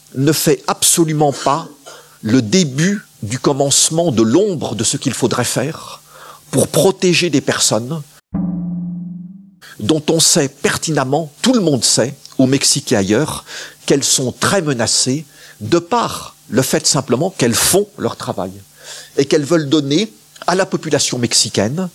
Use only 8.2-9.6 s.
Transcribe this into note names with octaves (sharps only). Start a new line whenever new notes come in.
F3 G3 C#4 D4